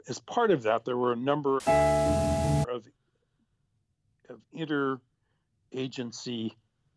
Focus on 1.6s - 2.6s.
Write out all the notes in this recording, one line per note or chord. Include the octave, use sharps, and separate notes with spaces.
D2 E5 G#5
E1
D3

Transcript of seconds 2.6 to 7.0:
of, of interagency